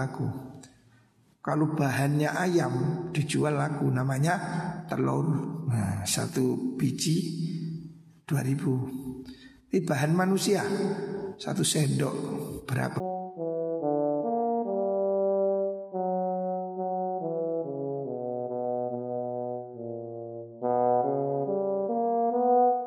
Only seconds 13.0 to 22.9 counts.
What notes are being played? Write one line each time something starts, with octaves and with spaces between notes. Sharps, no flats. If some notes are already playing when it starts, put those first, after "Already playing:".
Already playing: F#3
E3
D3
A#3
G3
F#3
F#3
E3
C#3
B2
B2
B2
A#2
B2
C#3
G3
A#3
B3